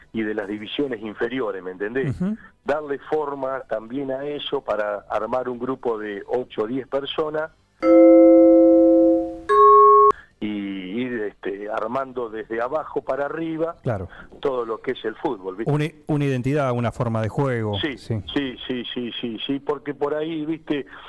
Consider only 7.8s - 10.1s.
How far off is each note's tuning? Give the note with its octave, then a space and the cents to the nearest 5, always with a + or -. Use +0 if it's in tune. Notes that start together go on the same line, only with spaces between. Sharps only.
E4 +0 C5 +0 F5 +15
G#4 +0 C#6 -20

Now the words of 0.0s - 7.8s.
y de las divisiones inferiores, ¿me entendés? Darle forma también a eso para armar un grupo de 8 o 10 personas